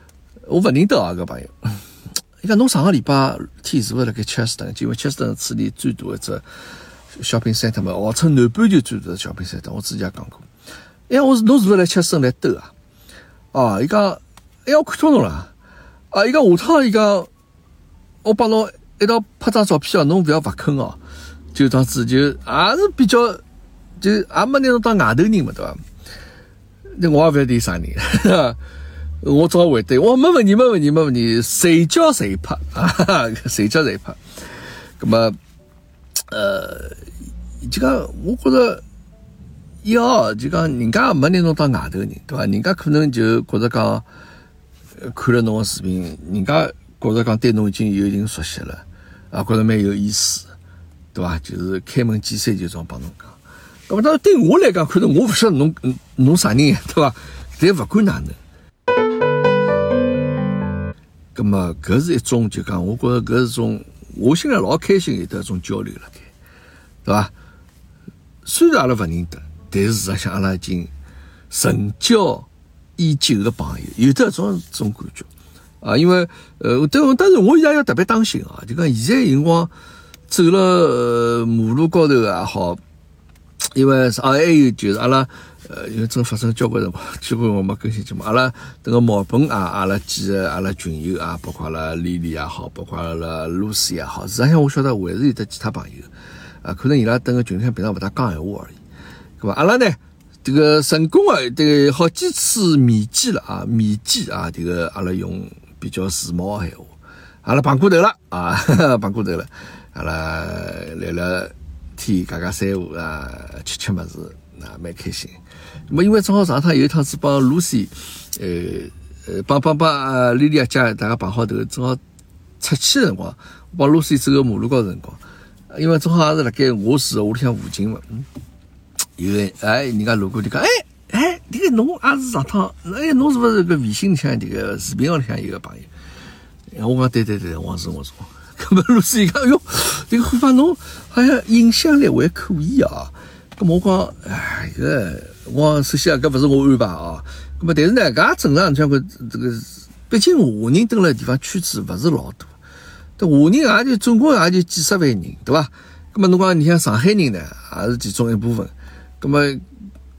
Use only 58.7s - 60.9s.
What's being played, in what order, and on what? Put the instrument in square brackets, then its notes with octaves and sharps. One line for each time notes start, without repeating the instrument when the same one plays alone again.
[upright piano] B4
[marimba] B3 [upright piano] A4
[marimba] D3 [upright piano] B4
[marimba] G3 [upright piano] B4
[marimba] F2 [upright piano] D5
[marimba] B3 [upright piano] C5
[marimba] D3
G3
F2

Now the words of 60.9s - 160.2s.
咁么，搿是一种就讲，我觉着搿是种我心里老开心，有得一种交流了，对伐？虽然阿拉勿认得，但是实际上阿拉已经成交已久的朋友，有得一种种感觉啊。因为呃，但但是我现在要特别当心啊，就讲现在辰光走了马路高头也好，因为啊还有就是阿拉。呃，因为真发生交关辰光， 基本我没更新节目。阿拉迭个毛本啊，阿拉几个阿拉群友啊，包括阿拉丽丽也好，包括阿拉露西也好，实际上我晓得还是有得其他朋友啊，可能伊拉等个群里向平常勿大讲闲话而已。搿么阿拉呢，这个成功的迭个好几次面基了啊，面基啊，迭个阿拉用比较时髦个闲话，阿拉碰过头了啊，碰过头了，阿拉聊聊天，讲讲三胡啊，吃吃物事。啊，蛮开心。么因为正好上趟有一趟是帮 Lucy，呃呃，帮帮帮丽丽家大家碰好头，正好出去的辰光，帮 Lucy 走个马路高头辰光，因为正好也是辣盖我住屋里向附近嘛，嗯，有人哎，人家路过就讲，哎哎，这个侬也是上趟，哎，侬是不是个微信里向这个视频里向一个朋友？我讲对对对，我是我是。搿么 Lucy 讲，哎哟，这个虎爸侬好像影响力还可以啊。咁我讲，哎，个我首先啊，搿勿是我安排啊。咁么，但是呢，搿也正常。你像搿这个，毕竟华人蹲辣地方圈子勿是老多，这华人也就总共也就几十万人，对伐？咁么，侬讲你像上海人呢，也是其中一部分。咁么，